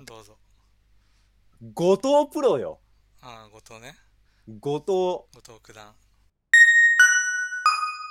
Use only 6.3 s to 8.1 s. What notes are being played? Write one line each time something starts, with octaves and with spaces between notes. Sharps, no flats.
A#6
F#6
D#6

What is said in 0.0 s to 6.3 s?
うんどうぞ。後藤プロよ。ああ、後藤ね。後藤、後藤九段。